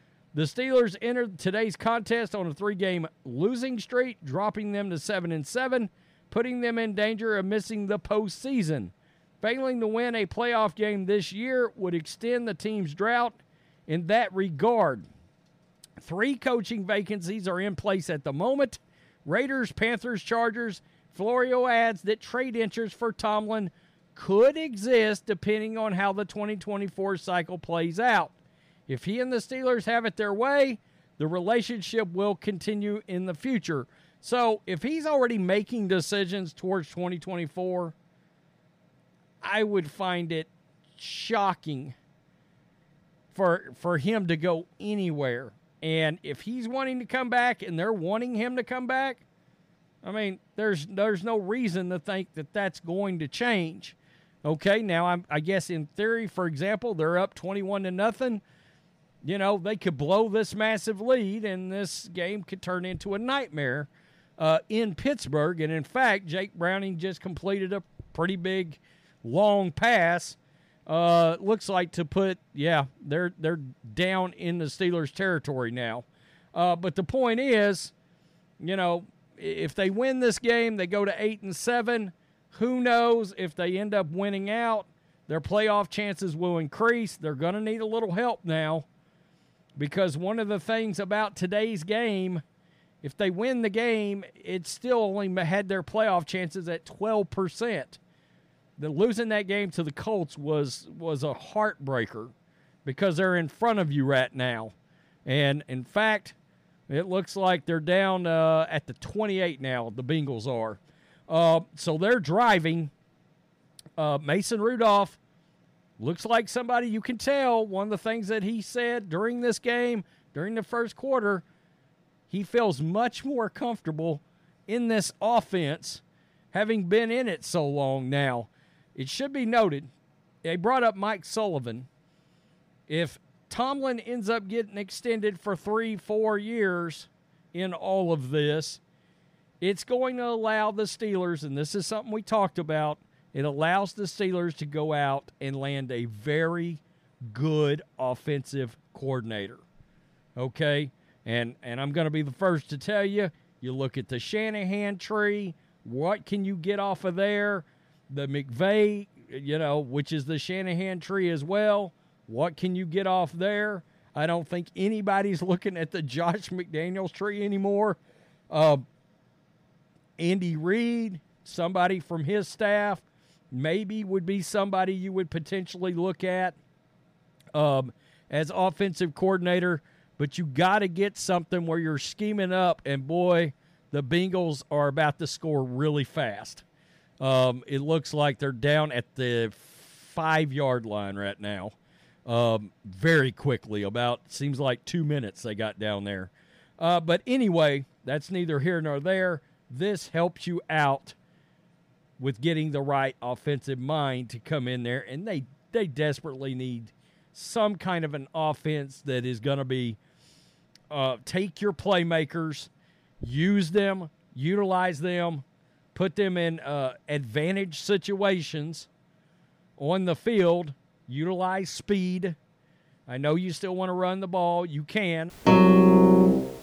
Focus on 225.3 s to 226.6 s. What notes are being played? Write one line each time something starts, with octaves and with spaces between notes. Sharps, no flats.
C2 F#3